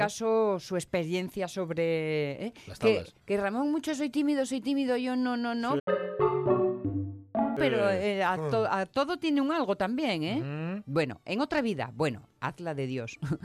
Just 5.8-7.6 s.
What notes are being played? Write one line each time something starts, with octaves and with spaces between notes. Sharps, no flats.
F#3 G#4 C5 D5
C#3 F#4 G#4 A5 D6
B2 G3 B3 F#4
G2
A3 A#3 C#4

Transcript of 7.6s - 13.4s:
pero eh, a, Mm. to- a todo tiene un algo también, ¿eh? Bueno, en otra vida, bueno, hazla de Dios.